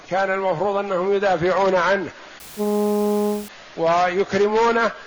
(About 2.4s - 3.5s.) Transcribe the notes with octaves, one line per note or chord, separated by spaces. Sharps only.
G#3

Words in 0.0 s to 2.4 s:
كان المفروض أنهم يدافعون عنه.